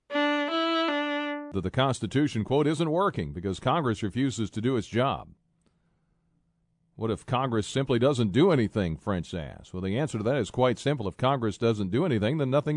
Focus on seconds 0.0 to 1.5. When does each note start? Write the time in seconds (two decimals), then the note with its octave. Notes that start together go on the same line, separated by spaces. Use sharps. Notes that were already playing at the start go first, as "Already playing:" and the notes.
0.12 D4
0.51 E4
0.88 D4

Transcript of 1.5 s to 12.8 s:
that the Constitution quote isn't working because Congress refuses to do its job. What if Congress simply doesn't do anything? French asked. Well, the answer to that is quite simple. If Congress doesn't do anything, then nothing